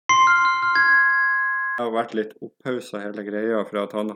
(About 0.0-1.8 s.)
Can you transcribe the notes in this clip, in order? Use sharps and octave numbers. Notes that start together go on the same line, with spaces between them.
C6 C7
F6
F6
F6
G#6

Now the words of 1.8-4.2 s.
har vært litt opphausa hele greia. For at han